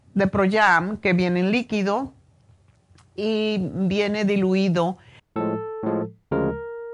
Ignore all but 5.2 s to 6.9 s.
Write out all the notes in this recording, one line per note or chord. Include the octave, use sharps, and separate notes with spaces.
A2 F3 G#3 A4
A2 F3 G#3
D2 C#3 F3 G#3 A#4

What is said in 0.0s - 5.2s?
de Proyam que viene en líquido y viene diluido,